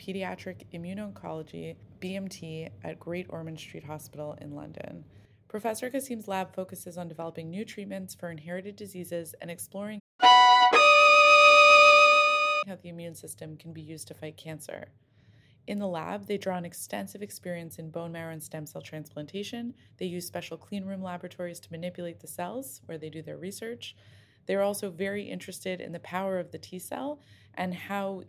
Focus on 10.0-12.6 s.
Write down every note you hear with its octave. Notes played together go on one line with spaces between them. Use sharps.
F#5 B5
D5 D#6